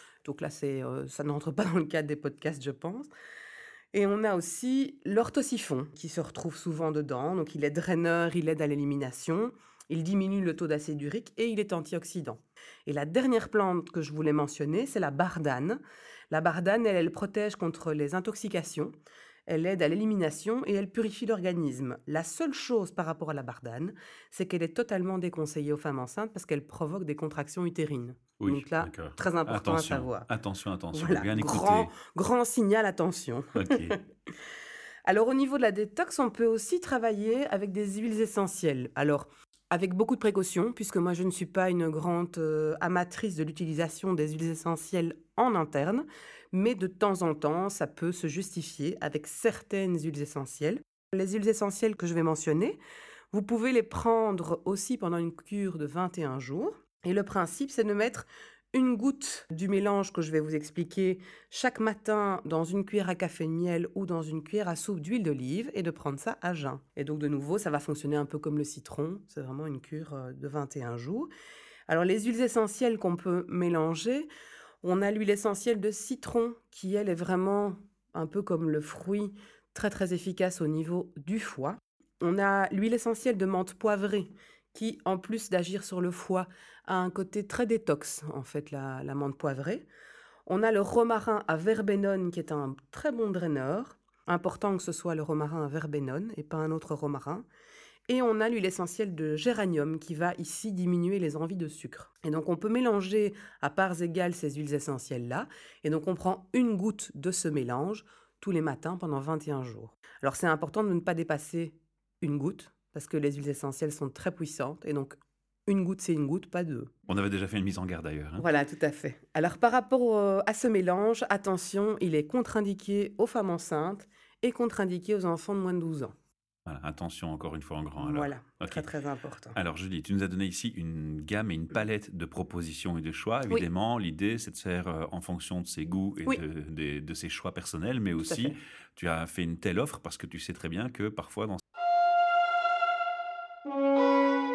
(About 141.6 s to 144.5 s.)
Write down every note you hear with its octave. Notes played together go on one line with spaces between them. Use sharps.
F5
C#4
B4